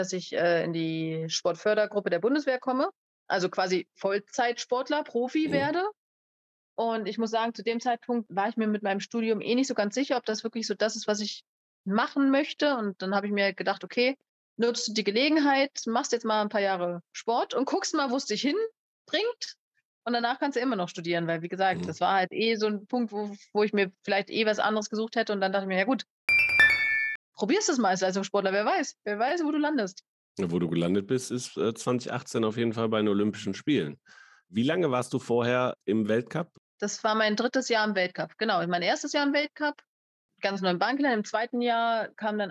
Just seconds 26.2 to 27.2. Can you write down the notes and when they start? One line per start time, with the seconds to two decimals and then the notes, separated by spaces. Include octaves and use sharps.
26.29 D7
26.39 E7
26.49 D7
26.60 A6
26.70 C#7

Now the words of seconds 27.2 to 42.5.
probierst es mal als Leistungssportler, wer weiß, wer weiß, wo du landest. Wo du gelandet bist, ist 2018 äh, auf jeden Fall bei den Olympischen Spielen. Wie lange warst du vorher im Weltcup? Das war mein drittes Jahr im Weltcup. Genau, mein erstes Jahr im Weltcup. Ganz neu im Bankland. Im zweiten Jahr kam dann